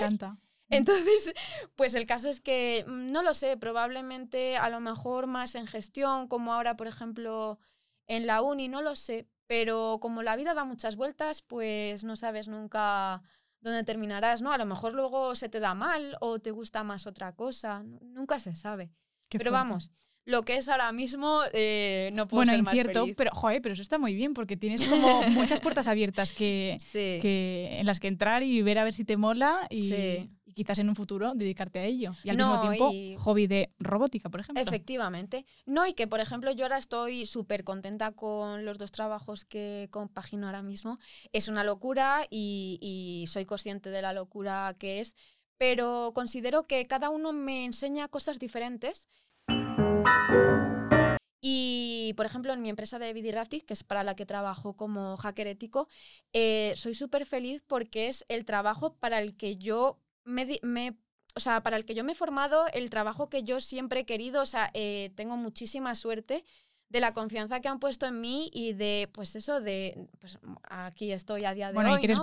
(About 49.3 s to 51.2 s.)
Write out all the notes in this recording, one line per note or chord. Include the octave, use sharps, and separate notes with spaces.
A#1 E7 F#7
E2 G#3
B5 D#6 E6 F#6 A6 A#6
G1 A#2 G3 B4
A1
B1 D#4 D5 A#6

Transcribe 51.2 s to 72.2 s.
Y, por ejemplo, en mi empresa de Bidiraftic, que es para la que trabajo como hacker ético, eh, soy súper feliz porque es el trabajo para el que yo me, o sea, para el que yo me he formado, el trabajo que yo siempre he querido, o sea, eh, tengo muchísima suerte de la confianza que han puesto en mí y de, pues eso, de, pues aquí estoy a día de bueno, hoy. y que eres ¿no?